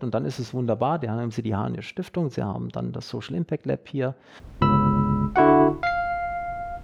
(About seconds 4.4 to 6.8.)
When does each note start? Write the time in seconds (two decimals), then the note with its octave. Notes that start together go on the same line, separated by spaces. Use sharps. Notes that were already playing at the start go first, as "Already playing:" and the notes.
4.61 G1 C#2 B5 E6
5.36 D3 E4 F#4 F#5
5.83 F5 C7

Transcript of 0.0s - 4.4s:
Und dann ist es wunderbar. Da haben Sie die Hanier Stiftung, Sie haben dann das Social Impact Lab hier.